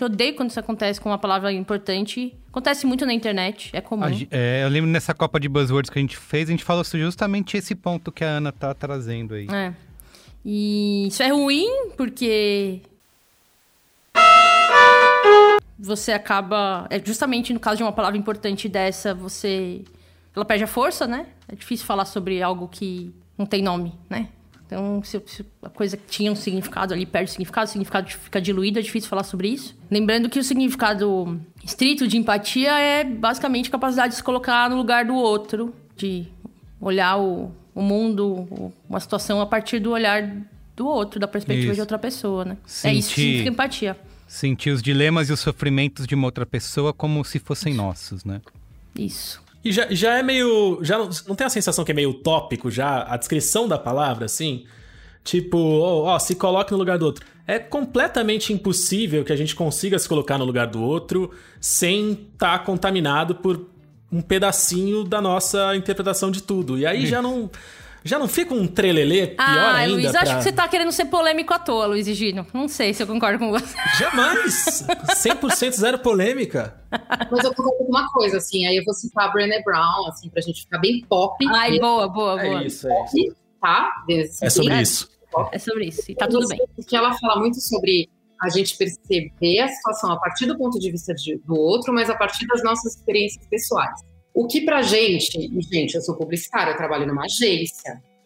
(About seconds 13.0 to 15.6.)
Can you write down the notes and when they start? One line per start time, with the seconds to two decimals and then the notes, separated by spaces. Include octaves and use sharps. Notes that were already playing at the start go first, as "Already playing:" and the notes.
14.15 E5 F5
14.70 B4 D5
15.23 G#4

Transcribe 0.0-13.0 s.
Eu odeio quando isso acontece com uma palavra importante. Acontece muito na internet, é comum. A é, eu lembro nessa Copa de Buzzwords que a gente fez, a gente falou sobre justamente esse ponto que a Ana tá trazendo aí. É. E isso é ruim porque